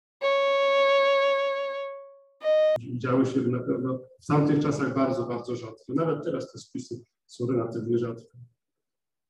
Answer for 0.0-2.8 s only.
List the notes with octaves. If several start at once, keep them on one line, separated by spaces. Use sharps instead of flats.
C#5
D#5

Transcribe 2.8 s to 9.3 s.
działy się na pewno w tamtych czasach bardzo, bardzo rzadko. Nawet teraz te spisy są relatywnie rzadkie.